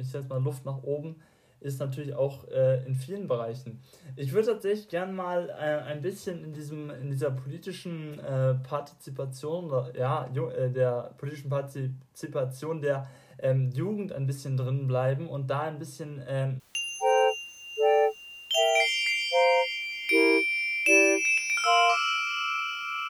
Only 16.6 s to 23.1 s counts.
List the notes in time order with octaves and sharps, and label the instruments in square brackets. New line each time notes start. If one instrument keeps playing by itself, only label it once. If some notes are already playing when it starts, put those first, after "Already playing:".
[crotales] F7
[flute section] A4 C5 G5 A#5
A4 D5 G5
[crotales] G7
[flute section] A#4 E5 G5 [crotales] F7
[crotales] D7
C7
C7
[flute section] C5 F5 A#5
[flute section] E4 G4 A#4 [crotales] D7
[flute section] E4 G4 D5 [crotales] E7
[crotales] D7
E7
D7
F6
[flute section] A#4 F5 C6 [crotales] E6
[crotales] D6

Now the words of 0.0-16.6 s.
ich setze mal Luft nach oben ist natürlich auch äh, in vielen Bereichen. Ich würde tatsächlich gern mal äh, ein bisschen in diesem in dieser politischen äh, Partizipation ja äh, der politischen Partizipation der ähm, Jugend ein bisschen drin bleiben und da ein bisschen ähm,